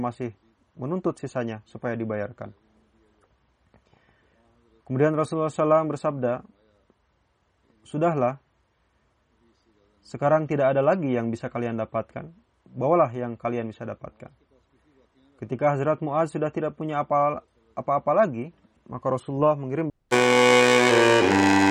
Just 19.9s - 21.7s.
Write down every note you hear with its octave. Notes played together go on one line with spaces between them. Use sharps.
B2
A#2
F#2
G2